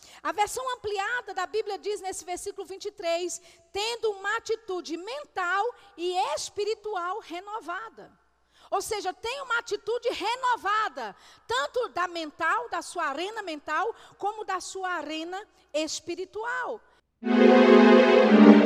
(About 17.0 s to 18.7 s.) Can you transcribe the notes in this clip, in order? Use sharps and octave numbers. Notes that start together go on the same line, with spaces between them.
A3 B3 F#4 G#4 C5
G#3 A3 D4 G4 A#4